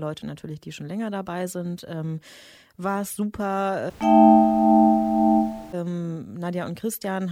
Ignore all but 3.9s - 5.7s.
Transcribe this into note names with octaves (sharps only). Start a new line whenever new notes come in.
A3 D#4 E5 G5 A5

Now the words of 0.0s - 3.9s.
Leute natürlich, die schon länger dabei sind, ähm, war es super.